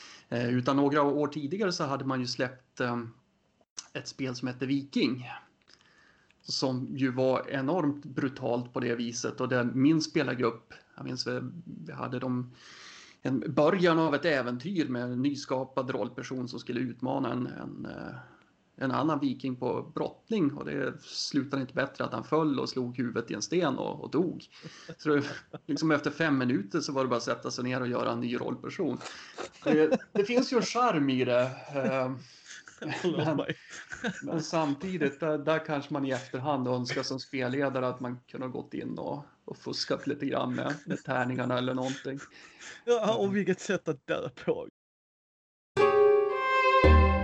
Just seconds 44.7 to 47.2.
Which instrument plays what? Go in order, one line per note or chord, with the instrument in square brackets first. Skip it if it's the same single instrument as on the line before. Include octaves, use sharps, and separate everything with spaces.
[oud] G4 G#4 C#5
[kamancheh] C5
[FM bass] D#2 [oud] G3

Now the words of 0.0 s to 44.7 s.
Eh, utan några år tidigare så hade man ju släppt eh, ett spel som hette Viking. Som ju var enormt brutalt på det viset och där min spelargrupp, jag minns vi, vi hade de en början av ett äventyr med en nyskapad rollperson som skulle utmana en, en, eh, en annan viking på brottning och det slutade inte bättre att han föll och slog huvudet i en sten och, och dog. Så det, liksom efter fem minuter så var det bara att sätta sig ner och göra en ny rollperson. Det, det finns ju en charm i det. Eh, Men, men, samtidigt, där, där, kanske man i efterhand önskar som spelledare att man kunde ha gått in och, och fuskat lite grann med, med tärningarna eller någonting. Ja, och vilket sätt att dö på.